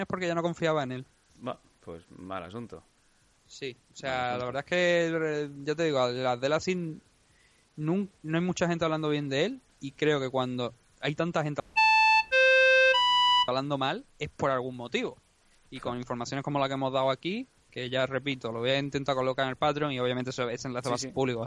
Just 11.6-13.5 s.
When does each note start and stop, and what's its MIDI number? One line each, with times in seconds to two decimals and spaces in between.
11.76 12.19 81
12.32 12.92 72
12.93 13.42 83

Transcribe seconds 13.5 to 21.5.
hablando mal es por algún motivo. Y con informaciones como la que hemos dado aquí, que ya repito, lo voy a intentar colocar en el Patreon y obviamente eso- ese enlace va a ser público, va